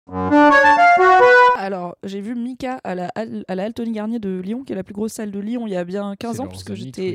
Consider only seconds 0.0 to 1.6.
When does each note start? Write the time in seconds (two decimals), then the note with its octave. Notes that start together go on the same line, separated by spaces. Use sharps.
0.10 F#2
0.30 D4
0.50 C#5
0.64 A5
0.78 F5
0.99 F#4
1.20 B4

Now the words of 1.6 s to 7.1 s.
Alors j'ai vu Mika à la à la Altony Garnier de Lyon, qui est la plus grosse salle de Lyon, il y a bien 15 C'est ans puisque j'étais oui.